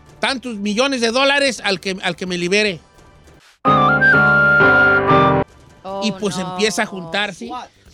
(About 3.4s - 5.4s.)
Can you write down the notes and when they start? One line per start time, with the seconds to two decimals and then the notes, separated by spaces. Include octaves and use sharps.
3.65 D2 D3 G#3 C4 D#6
3.77 D6
3.89 F6
4.01 G6
4.13 D2 D3 G#3 D4 F6
4.60 G1 G2 D3 G3 C4
5.08 F1 F2 D#3 G3 D6